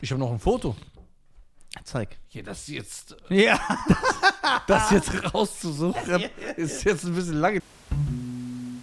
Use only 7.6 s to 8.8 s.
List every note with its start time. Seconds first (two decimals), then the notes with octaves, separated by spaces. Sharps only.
7.91 D3
8.07 B2